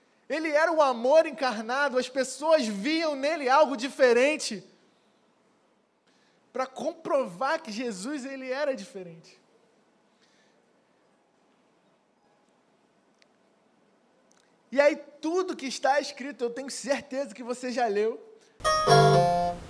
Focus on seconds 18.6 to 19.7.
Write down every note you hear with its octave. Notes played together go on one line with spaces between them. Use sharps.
C#5 D#5
G2 D3 E4 C#5 F5
F3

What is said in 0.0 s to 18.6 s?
Ele era o amor encarnado, as pessoas viam nele algo diferente. Para comprovar que Jesus ele era diferente. E aí, tudo que está escrito, eu tenho certeza que você já leu,